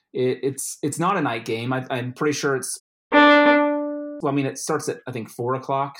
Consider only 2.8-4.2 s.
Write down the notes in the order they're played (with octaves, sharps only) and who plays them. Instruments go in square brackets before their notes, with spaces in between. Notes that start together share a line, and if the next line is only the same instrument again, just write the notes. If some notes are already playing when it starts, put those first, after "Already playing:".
[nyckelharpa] D4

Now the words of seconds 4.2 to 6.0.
Well, I mean, it starts at I think four o'clock.